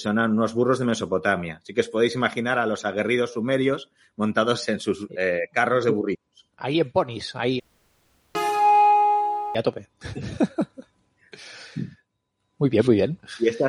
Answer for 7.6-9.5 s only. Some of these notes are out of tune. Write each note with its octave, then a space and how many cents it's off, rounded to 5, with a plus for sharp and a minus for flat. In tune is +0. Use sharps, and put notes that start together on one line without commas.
F4 +0 G#4 +0